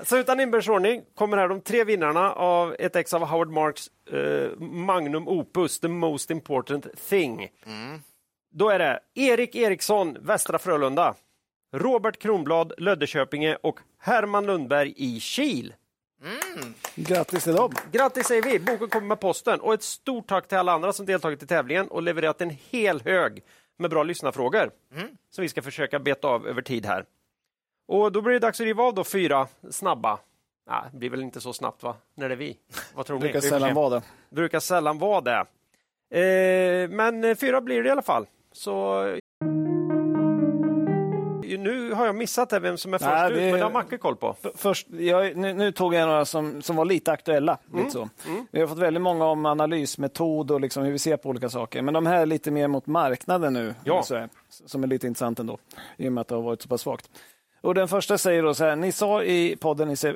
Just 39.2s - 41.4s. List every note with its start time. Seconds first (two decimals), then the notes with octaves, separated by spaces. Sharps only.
39.41 D#3 A#3 D#4
39.65 F4
39.90 D#4
40.15 D#3 G#3 D#4
40.38 D4
40.63 D#4
40.87 D#3 G3 A#3 G4
41.12 G#4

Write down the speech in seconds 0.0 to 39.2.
Så utan inbördes kommer här de tre vinnarna av ett ex av Howard Marks eh, Magnum Opus, The Most Important Thing. Då är det Erik Eriksson, Västra Frölunda. Robert Kronblad, Löddeköpinge och Herman Lundberg i Kil. Grattis till dem. Grattis säger vi! Boken kommer med posten och ett stort tack till alla andra som deltagit i tävlingen och levererat en hel hög med bra lyssnarfrågor som vi ska försöka beta av över tid här. Och då blir det dags att riva av då fyra snabba. Nej, det blir väl inte så snabbt va? När det är vi? Vad tror Det brukar ni? sällan vara det. brukar sällan vara det. Eh, men eh, fyra blir det i alla fall. Så